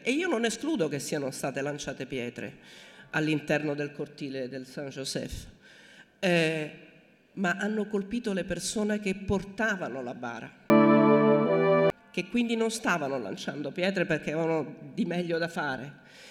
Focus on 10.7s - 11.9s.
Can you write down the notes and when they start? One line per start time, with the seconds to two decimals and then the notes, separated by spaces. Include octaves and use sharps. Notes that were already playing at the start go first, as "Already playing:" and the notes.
Already playing: D3 A3 E4 A4 D5
11.52 E3 B3 G4 D5